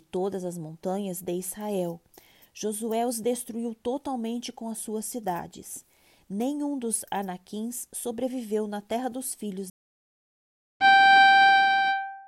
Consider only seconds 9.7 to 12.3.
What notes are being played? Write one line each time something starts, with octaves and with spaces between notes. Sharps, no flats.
G5